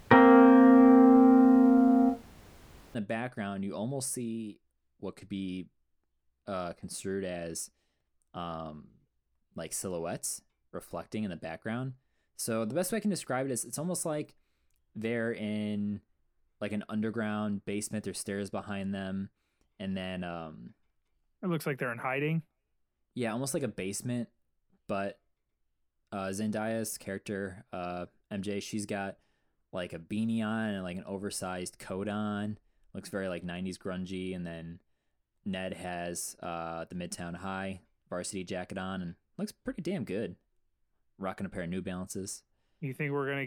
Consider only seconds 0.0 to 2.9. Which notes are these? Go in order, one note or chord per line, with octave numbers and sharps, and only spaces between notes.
A#3 C4 A#4